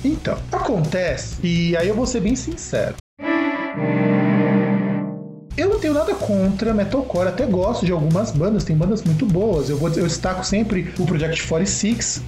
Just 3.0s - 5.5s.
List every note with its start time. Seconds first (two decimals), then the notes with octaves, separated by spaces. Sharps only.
3.21 C#4 D4 E4
3.75 C3 D#3 F3 G3 A3 D4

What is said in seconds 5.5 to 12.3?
Eu não tenho nada contra metalcore, até gosto de algumas bandas, tem bandas muito boas. Eu vou eu destaco sempre o Project 46.